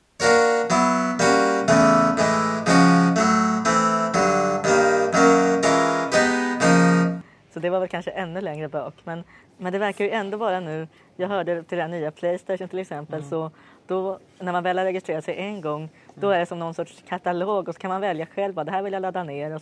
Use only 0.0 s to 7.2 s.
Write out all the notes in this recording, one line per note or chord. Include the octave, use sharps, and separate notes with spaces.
A#3 D4 F#4 A#4 C#5
F#3 B3 E4
G3 A#3 C#4 F#4
E2 C#3 E3 A3
A2 E3 G#3
C#3 F3 G#3 C#4 F#4
A2 F#3 A3
E3 A3 C4
G2 D3 F#3
G2 D#3 G3 A#3
F#2 D#3 F#3 A#3 C#4
E3 G#3 C#4 F4 A#4
G#3 B3 D#4 G4 B4
C#3 F3 A#3 D#4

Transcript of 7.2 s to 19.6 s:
Så det var väl kanske ännu längre bak. Men, men det verkar ju ändå vara nu, jag hörde till den nya Playstation till exempel, så då när man väl har registrerat sig en gång, då är det som någon sorts katalog och så kan man välja själv vad det här vill jag ladda ner och